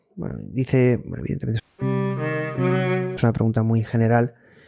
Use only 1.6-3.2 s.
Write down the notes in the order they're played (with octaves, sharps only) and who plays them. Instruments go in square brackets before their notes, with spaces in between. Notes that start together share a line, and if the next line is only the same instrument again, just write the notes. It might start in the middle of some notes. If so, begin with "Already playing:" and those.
[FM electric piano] C3 [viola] G3
[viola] D#3
[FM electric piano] C3 [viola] F#3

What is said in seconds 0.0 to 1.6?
Bueno, dice, evidentemente